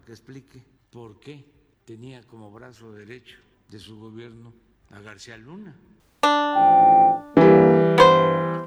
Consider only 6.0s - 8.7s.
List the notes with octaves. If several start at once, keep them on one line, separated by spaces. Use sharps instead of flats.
D4
A1 F3 G5
G2 D3 E3 G3 A#3
G2 B3 C5